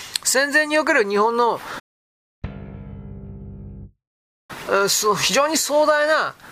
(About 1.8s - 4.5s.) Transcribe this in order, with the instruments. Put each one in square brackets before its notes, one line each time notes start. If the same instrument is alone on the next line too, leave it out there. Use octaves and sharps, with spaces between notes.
[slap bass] G1 C2 F#2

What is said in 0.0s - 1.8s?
戦前における日本の、